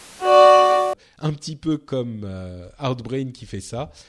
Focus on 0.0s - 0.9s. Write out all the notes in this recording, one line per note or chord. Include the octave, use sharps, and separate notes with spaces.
F#4 D5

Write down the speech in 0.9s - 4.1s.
un petit peu comme Outbrain qui fait ça,